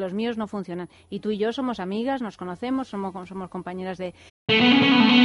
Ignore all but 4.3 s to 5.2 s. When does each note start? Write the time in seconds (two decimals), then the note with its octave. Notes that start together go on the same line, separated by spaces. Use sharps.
4.49 A3
4.61 B3
4.72 C#4
4.82 C#4
4.92 B3
5.00 A3
5.09 B3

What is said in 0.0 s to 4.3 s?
los míos no funcionan. Y tú y yo somos amigas, nos conocemos, somos, somos compañeras de